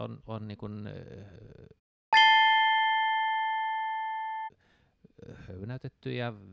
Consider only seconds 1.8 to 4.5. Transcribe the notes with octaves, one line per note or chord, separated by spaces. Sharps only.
A5 A6 C7 G7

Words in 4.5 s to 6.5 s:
höynäytetty ja